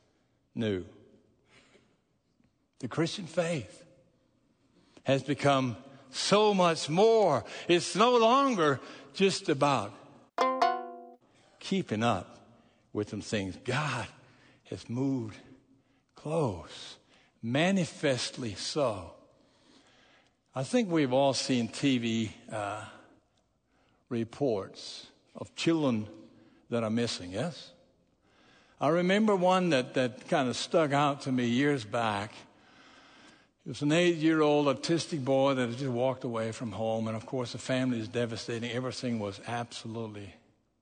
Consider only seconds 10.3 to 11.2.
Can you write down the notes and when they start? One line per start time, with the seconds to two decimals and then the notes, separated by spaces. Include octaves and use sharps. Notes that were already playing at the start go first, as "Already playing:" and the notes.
10.38 C4 F4
10.62 B3 F4 F#4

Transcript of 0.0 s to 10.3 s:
new. The Christian faith has become so much more. It's no longer just about